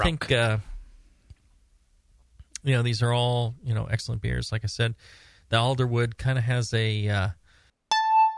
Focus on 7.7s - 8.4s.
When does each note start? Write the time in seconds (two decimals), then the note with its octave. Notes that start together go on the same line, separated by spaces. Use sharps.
7.91 A5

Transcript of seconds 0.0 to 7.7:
think uh, you know these are all you know excellent beers. Like I said, the Alderwood kind of has a uh,